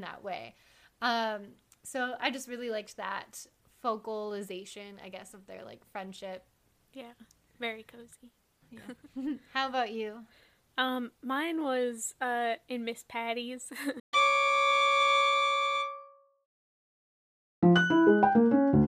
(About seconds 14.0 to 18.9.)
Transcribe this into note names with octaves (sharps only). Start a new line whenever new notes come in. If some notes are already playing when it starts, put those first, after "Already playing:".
C#5 D6
F3
F#6
E4
G#3
G5
A#3
C#4
D2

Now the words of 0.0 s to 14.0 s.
that way. Um, so I just really liked that focalization, I guess, of their like friendship. Yeah, very cozy. Yeah. How about you? Um, mine was uh in Miss Patty's,